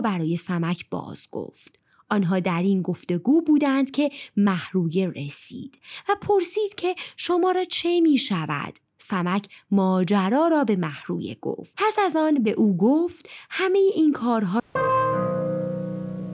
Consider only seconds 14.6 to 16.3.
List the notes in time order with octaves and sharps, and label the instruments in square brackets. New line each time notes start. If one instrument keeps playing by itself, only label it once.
[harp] A#2 D#3 [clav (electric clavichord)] C5
[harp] B1 G#3 F#6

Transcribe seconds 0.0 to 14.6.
برای سمک باز گفت. آنها در این گفتگو بودند که محرویه رسید و پرسید که شما را چه می شود؟ سمک ماجرا را به محرویه گفت. پس از آن به او گفت همه این کارها